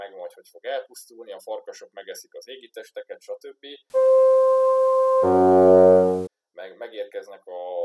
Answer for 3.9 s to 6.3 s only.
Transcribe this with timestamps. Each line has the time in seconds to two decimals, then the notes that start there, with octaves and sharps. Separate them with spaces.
3.94 C5
5.23 F#2